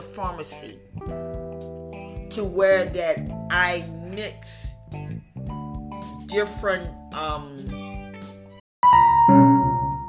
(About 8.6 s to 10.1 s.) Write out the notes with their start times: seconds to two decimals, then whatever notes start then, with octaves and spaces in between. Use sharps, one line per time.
8.83 B5
8.93 C#2 A#5
9.28 B2 G3 C#4
9.62 C#2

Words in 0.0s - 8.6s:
pharmacy to where that I mix different um,